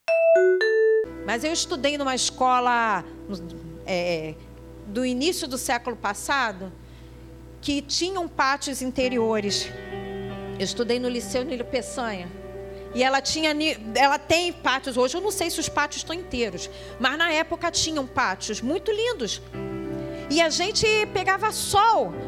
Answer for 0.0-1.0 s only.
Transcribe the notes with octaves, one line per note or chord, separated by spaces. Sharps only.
E5
F#4
A4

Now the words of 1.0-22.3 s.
mas eu estudei numa escola é, do início do século passado que tinham pátios interiores. Eu estudei no Liceu Nilo Peçanha. E ela tinha, ela tem pátios hoje. Eu não sei se os pátios estão inteiros, mas na época tinham pátios muito lindos. E a gente pegava sol.